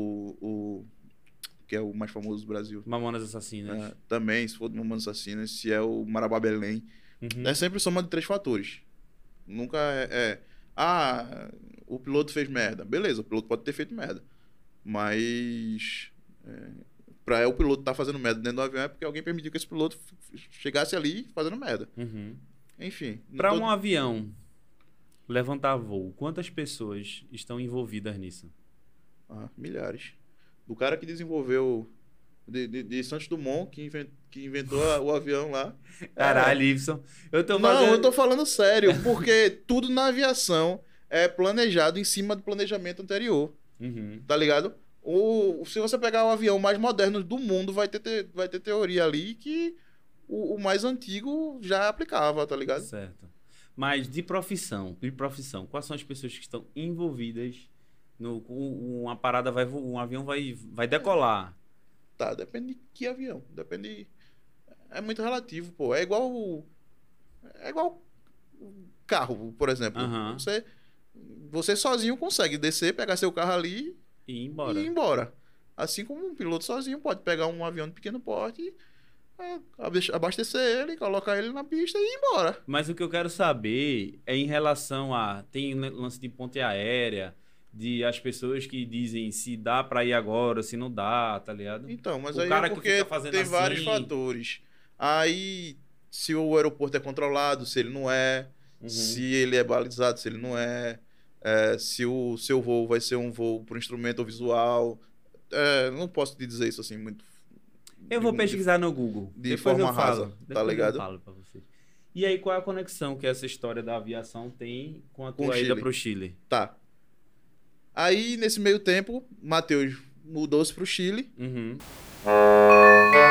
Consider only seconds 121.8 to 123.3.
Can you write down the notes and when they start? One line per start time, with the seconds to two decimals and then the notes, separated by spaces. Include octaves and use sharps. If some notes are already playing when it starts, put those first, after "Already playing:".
122.26 G#2
122.70 C#6 D#7
122.83 A6
123.13 D3 B6 C#7